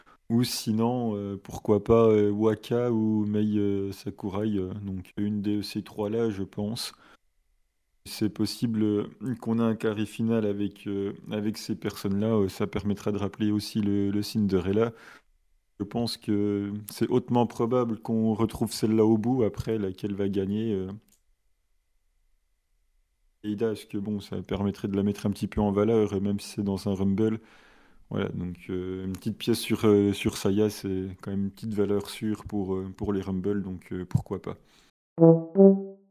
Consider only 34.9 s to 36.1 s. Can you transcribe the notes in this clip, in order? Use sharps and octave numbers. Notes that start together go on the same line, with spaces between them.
E3
G3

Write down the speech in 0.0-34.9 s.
Ou sinon, euh, pourquoi pas euh, Waka ou Mei euh, Sakurai. donc une de ces trois-là, je pense. C'est possible qu'on ait un carré final avec, avec ces personnes-là. ça permettra de rappeler aussi le, le Cinderella. Je pense que c'est hautement probable qu'on retrouve celle-là au bout, après laquelle va gagner. Eida, est-ce que bon, ça permettrait de la mettre un petit peu en valeur, même si c'est dans un Rumble? Voilà, donc euh, une petite pièce sur, euh, sur Saya, c'est quand même une petite valeur sûre pour, euh, pour les Rumble, donc pourquoi pas.